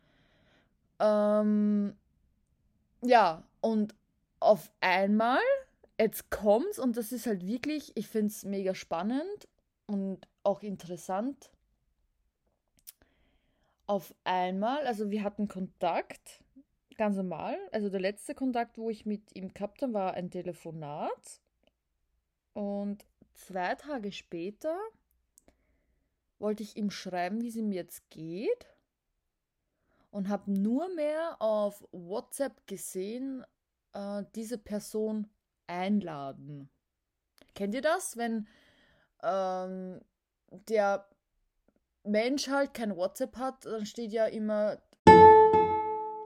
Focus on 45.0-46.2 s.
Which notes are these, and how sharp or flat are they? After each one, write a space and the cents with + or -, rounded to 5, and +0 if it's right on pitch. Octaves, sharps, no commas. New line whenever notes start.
A4 -15
A4 -25